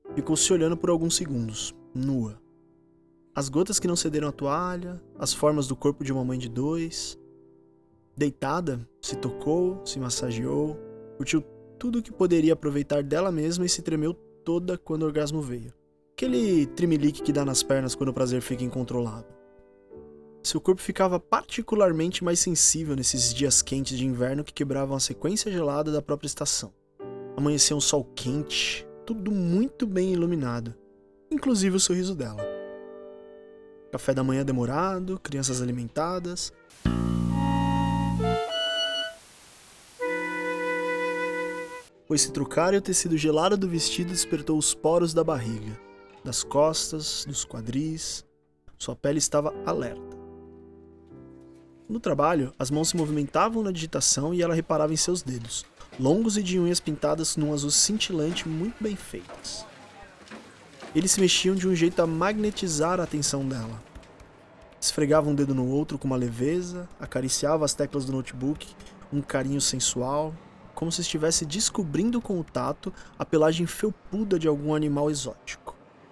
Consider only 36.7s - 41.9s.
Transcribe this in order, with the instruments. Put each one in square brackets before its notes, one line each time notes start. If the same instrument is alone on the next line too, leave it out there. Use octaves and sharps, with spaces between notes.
[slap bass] A#1
[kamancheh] C#4 A#5
A4 F5
E5 F#6
[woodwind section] F3 D#4 F4 B4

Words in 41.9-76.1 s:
pois se trocar e o tecido gelado do vestido despertou os poros da barriga, das costas, dos quadris. Sua pele estava alerta. No trabalho, as mãos se movimentavam na digitação e ela reparava em seus dedos, longos e de unhas pintadas num azul cintilante muito bem feitas. Eles se mexiam de um jeito a magnetizar a atenção dela. Esfregava um dedo no outro com uma leveza, acariciava as teclas do notebook um carinho sensual, como se estivesse descobrindo com o tato a pelagem felpuda de algum animal exótico.